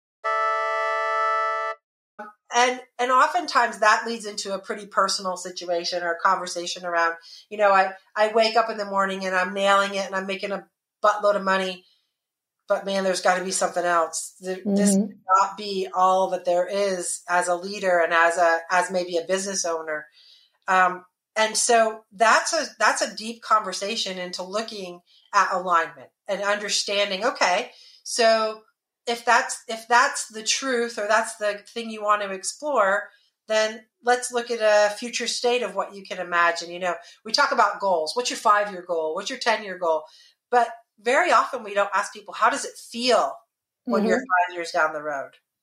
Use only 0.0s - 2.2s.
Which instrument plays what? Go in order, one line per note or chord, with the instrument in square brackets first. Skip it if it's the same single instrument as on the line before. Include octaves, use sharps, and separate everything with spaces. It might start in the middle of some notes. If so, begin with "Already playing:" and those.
[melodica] A4 D5 E5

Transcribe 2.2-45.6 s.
Um, and and oftentimes that leads into a pretty personal situation or a conversation around, you know, I I wake up in the morning and I'm nailing it and I'm making a buttload of money, but man, there's got to be something else. Mm-hmm. This cannot be all that there is as a leader and as a as maybe a business owner. Um, and so that's a that's a deep conversation into looking at alignment and understanding. Okay, so if that's if that's the truth or that's the thing you want to explore, then let's look at a future state of what you can imagine. You know, we talk about goals. What's your five year goal? What's your ten year goal? But very often we don't ask people how does it feel when mm-hmm. you're five years down the road.